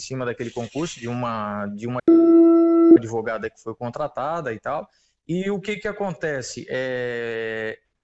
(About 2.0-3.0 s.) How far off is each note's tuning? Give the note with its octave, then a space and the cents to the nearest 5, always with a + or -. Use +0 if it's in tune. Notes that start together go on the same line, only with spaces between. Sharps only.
E4 +20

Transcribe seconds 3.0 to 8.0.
advogada que foi contratada e tal. E o que, que acontece? É,